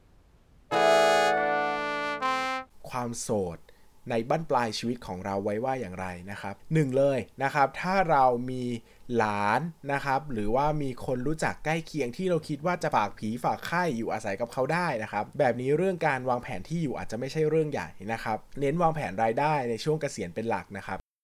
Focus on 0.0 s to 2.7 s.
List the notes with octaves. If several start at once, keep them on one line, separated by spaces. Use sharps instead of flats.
E3 A3 G#4 D5 F#5
D4
C4 C6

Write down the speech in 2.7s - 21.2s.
ความโสดในบั้นปลายชีวิตของเราไว้ว่าอย่างไรนะครับหนึ่งเลยนะครับถ้าเรามีหลานนะครับหรือว่ามีคนรู้จักใกล้เคียงที่เราคิดว่าจะฝากผีฝากไข่อยู่อาศัยกับเขาได้นะครับแบบนี้เรื่องการวางแผนที่อยู่อาจจะไม่ใช่เรื่องใหญ่นะครับเน้นวางแผนรายได้ในช่วงเกษียณเป็นหลักนะครับ